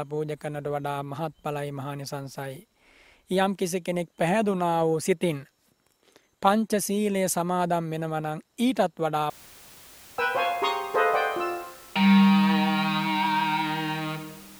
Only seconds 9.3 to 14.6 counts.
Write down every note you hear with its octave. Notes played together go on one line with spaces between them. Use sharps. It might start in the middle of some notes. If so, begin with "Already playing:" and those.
A#4 B4 G5 G#5 E6
C5 C#5 F5 G#5 A5 C#6
G4 G#4 A#5 C6 C#6 D#6
G#4 A4 B4 C5 D#5 F5
C5 D5 F#5 G5
F4 E6
D#3 G3